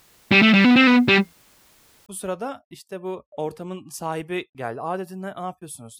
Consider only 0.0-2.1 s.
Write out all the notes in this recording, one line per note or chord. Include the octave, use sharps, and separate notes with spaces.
G3
A3
G3
B3
C4
B3
G3